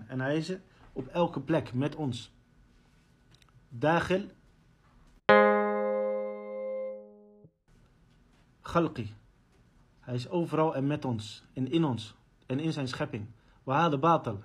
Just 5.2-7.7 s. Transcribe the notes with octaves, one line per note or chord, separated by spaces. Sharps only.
G#3 C5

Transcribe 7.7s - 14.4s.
khalqi. Hij is overal en met ons en in ons en in zijn schepping. Wahada batal.